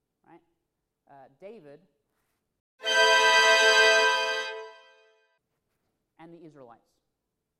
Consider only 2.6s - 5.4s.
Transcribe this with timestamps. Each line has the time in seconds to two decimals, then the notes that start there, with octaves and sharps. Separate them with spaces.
2.85 A4 C5 E5 B5 D#6 G6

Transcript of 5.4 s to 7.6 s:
and the Israelites.